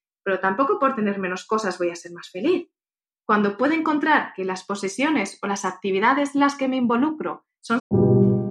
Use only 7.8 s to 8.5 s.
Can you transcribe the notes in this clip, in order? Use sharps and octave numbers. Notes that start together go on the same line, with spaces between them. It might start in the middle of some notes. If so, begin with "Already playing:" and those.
C#2 B2 G3